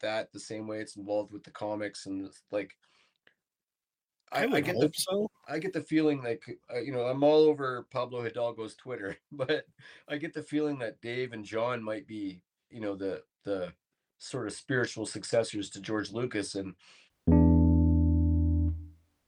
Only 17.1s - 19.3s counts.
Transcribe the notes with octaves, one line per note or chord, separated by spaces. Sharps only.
E2 D4